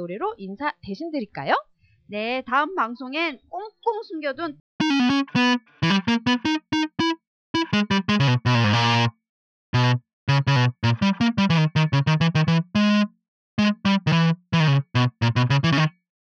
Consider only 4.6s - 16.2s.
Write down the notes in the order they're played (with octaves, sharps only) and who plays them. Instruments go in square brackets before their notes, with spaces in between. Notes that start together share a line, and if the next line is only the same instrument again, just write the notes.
[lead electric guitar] D#4
C#4
B3
C#4
B3
E3
G3
A#3
B3
D#4
D#4
E4
E4
G#3
G3
G#3
C#3
B2
B2
A#2
G#2
A#2
B2
C#3
C#3
B2
A#2
G3
A#3
G3
E3
D#3
D#3
C#3
D#3
E3
D#3
E3
G#3
G#3
G3
D#3
E3
E3
D#3
C#3
B2
A#2
B2
C#3
E3
C#3
D#3